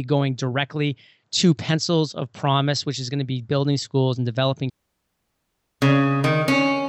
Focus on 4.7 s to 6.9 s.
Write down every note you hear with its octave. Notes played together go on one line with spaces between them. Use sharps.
C#3
D#3
C#4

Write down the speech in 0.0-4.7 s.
going directly to Pencils of Promise, which is going to be building schools in developing